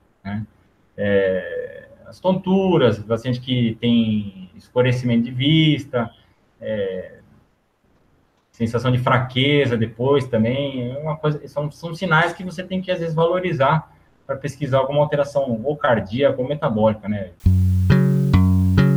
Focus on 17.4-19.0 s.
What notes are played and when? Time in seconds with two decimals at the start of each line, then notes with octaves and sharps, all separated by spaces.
17.46 F#2
17.90 C#3 F#3
18.33 F#2
18.78 C#3 F#3